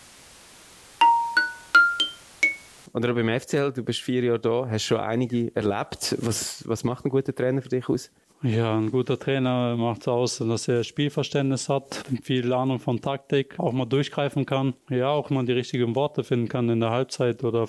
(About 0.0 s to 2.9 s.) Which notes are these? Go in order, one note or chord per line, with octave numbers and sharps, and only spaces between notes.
A#5
F#6
F6
G7
C#7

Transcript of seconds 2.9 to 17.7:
Oder beim FCL, du bist vier Jahre da, hast schon einige erlebt. Was, was macht ein guter Trainer für dich aus? Ja, ein guter Trainer macht aus, dass er Spielverständnis hat, viel Ahnung von Taktik, auch mal durchgreifen kann, ja, auch mal die richtigen Worte finden kann in der Halbzeit oder